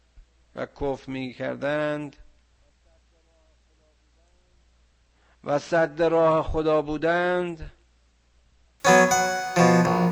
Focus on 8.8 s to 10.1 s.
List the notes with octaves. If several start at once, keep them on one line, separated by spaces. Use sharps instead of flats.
F#3 B3 C#4
F#5
B2 F3
A#1